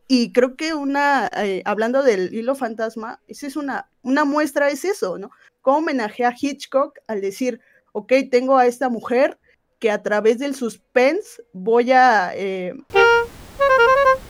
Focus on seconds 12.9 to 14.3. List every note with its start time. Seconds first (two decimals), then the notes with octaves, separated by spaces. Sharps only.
12.95 G4 A#4
13.61 C#5
13.69 C5
13.78 A#4
13.87 C5
13.96 C#5
14.05 C5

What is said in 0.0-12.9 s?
Y creo que una, eh, hablando del hilo fantasma, esa es una, una muestra, es eso, ¿no? Cómo homenajé a Hitchcock al decir, ok, tengo a esta mujer que a través del suspense voy a, eh,